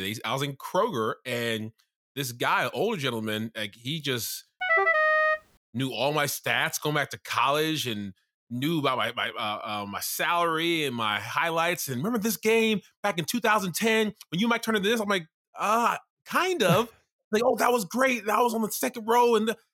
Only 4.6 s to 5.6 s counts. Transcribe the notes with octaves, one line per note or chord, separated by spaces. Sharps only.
F#5
E5
G4
E5
D#5